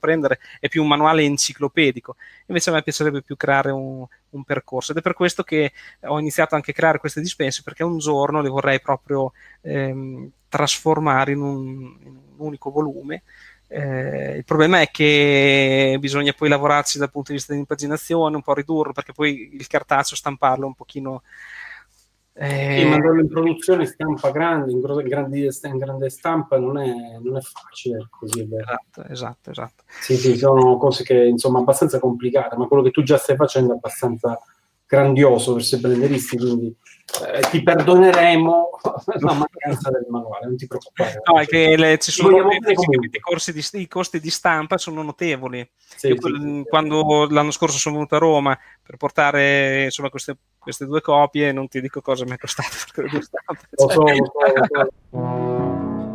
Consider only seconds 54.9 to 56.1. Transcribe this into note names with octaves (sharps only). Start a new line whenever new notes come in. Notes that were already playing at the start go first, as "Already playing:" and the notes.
B2 E3
E4
F#2
A3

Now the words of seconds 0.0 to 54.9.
a prendere, è più un manuale enciclopedico. Invece a me piacerebbe più creare un, un percorso ed è per questo che ho iniziato anche a creare queste dispense, perché un giorno le vorrei proprio ehm, trasformare in un, in un unico volume eh, il problema è che bisogna poi lavorarci dal punto di vista di impaginazione, un po' ridurlo, perché poi il cartaceo stamparlo un pochino... Eh... Sì, mandarlo in produzione stampa grande, in, grandi, in grande stampa non è, non è facile, così. Esatto, esatto, esatto. Sì, sì, sono cose che insomma abbastanza complicate, ma quello che tu già stai facendo è abbastanza grandioso per i blenderisti, quindi eh, ti perdoneremo la mancanza del manuale, non ti preoccupare. No, è che le, ci sono i, corsi di, i costi di stampa sono notevoli. Sì, Io, sì, quando sì. l'anno scorso sono venuto a Roma per portare insomma, queste, queste, due copie, non ti dico cosa mi è costato. Lo so, lo so,